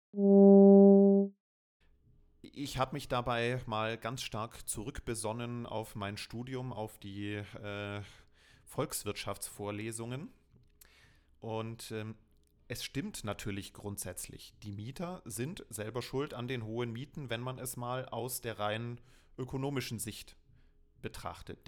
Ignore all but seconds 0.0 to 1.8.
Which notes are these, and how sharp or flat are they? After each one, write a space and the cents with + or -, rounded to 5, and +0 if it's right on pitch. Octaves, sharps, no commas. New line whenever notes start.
G3 +15